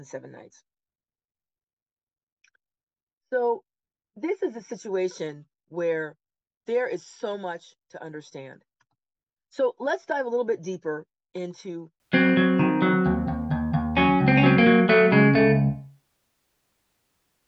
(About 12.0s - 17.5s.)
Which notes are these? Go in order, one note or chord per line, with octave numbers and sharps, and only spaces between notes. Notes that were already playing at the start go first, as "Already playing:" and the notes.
F#3 C4
F#3
D#3
F#3
D#2
D#2
D#2
D#2
F#3 C#4
C#2
C4
C#4
F#3 C4
A#3
F#3
F#3 A3
C#3 G#3
C#2 A3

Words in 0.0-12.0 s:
and seven nights. So, this is a situation where there is so much to understand. So, let's dive a little bit deeper into